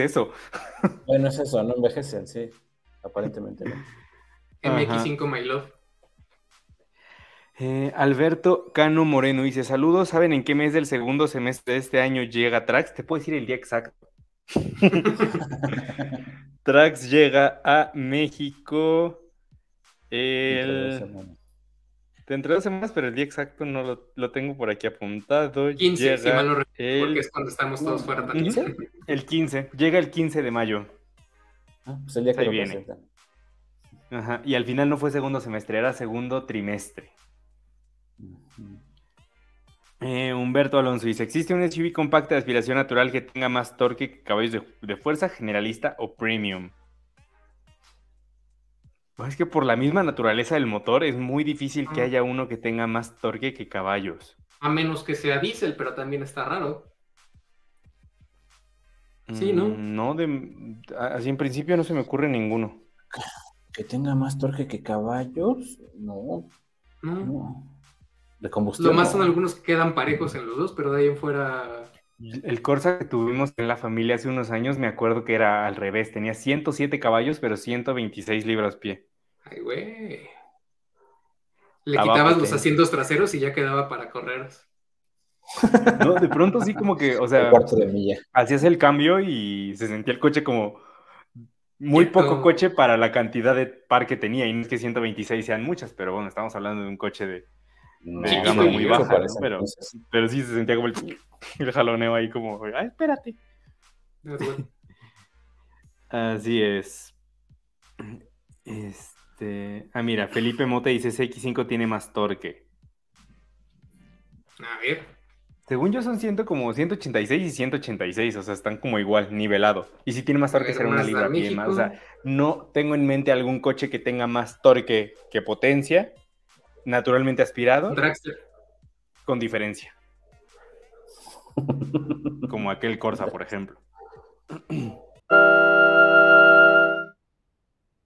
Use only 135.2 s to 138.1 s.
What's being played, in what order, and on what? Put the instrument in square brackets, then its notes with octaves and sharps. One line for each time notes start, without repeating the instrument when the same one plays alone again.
[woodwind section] E3 G3 E5 F6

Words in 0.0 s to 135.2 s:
eso. Bueno, es eso, no envejecen, sí. Aparentemente no. MX5 My Love. Eh, Alberto Cano Moreno dice: Saludos, ¿saben en qué mes del segundo semestre de este año llega Trax? Te puedo decir el día exacto. Trax llega a México el Dentro de dos semanas, pero el día exacto no lo, tengo por aquí apuntado. 15, si mal no recuerdo, porque es cuando estamos todos fuera también. El 15, llega el 15 de mayo. Ah, pues el día que lo viene. Ajá, y al final no fue segundo semestre, era segundo trimestre. Eh, Humberto Alonso dice: ¿Existe un SUV compacto de aspiración natural que tenga más torque que caballos de fuerza, generalista o premium? Es que por la misma naturaleza del motor es muy difícil que haya uno que tenga más torque que caballos. A menos que sea diésel, pero también está raro. Sí, ¿no? Mm, no, de, así en principio no se me ocurre ninguno. ¿Que tenga más torque que caballos? No. No. De combustión. Lo más son algunos que quedan parejos en los dos, pero de ahí en fuera. El Corsa que tuvimos en la familia hace unos años, me acuerdo que era al revés. Tenía 107 caballos, pero 126 libras pie. Ay, güey. Le quitabas los asientos traseros y ya quedaba para correr. No, de pronto sí como que, o sea, hacías el cambio y se sentía el coche como muy poco coche para la cantidad de par que tenía. Y no es que 126 sean muchas, pero bueno, estamos hablando de un coche de, gama muy baja, pero, pero sí se sentía como el, jaloneo ahí como, ay, espérate. Así es. Es, este, ah, mira, Felipe Mota dice CX5 tiene más torque. A ver. Según yo son ciento como 186 y 186, o sea, están como igual, nivelado. Y si tiene más torque será una libra pie más. O sea, no tengo en mente algún coche que tenga más torque que potencia, naturalmente aspirado. Dragster. Con diferencia. como aquel Corsa, por ejemplo.